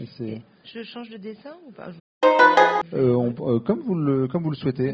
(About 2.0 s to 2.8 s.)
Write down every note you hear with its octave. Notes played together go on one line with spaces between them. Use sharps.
D#4 C5
F3 B4
F3 G#4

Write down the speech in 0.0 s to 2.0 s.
Et Je change de dessin ou pas?